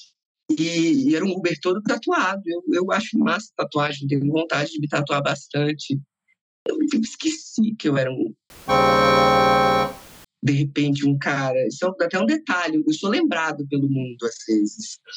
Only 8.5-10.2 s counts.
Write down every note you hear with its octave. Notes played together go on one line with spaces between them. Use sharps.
D#2 C#3 G3 C4 G5 C#6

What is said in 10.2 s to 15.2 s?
de repente um cara. Isso é até um detalhe, eu sou lembrado pelo mundo às vezes.